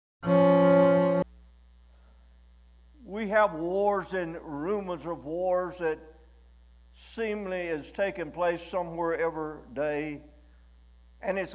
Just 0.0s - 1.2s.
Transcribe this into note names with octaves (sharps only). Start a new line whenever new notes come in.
F3 C#4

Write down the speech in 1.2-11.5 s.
We have wars and rumors of wars that seemingly is taking place somewhere every day, and it's